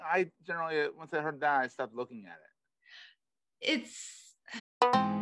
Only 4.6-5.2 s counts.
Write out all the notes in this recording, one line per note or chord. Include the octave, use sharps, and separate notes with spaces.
B3
G#2 E3 G#3 B3 C4 D#4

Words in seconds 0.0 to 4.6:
I generally once I heard that, I stopped looking at it. It's